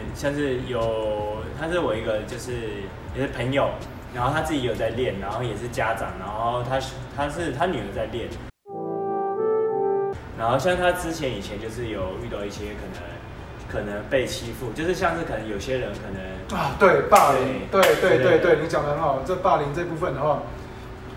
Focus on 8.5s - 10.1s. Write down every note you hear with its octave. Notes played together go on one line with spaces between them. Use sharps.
A2 E3 G3 G4
A2 F#3
B2 F#3 A4
C#3 G3 G4